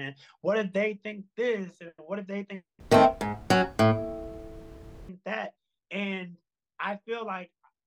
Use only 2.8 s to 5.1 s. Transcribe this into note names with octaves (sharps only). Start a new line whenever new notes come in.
D#3 A3 C4
G#2
F#3 C#4
A2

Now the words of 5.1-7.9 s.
that? And I feel like